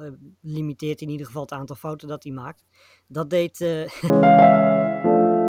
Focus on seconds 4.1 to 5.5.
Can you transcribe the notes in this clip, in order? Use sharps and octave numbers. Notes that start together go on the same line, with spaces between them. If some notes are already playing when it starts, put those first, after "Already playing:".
Already playing: C#3 E3 G#3 C#4
F5
F5
E5
F3 A3 D4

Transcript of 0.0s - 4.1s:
uh, limiteert in ieder geval het aantal fouten dat hij maakt. Dat deed, uh,